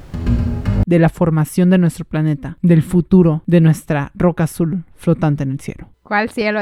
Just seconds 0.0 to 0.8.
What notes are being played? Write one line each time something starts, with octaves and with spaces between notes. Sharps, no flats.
E2
A#1
E2
G1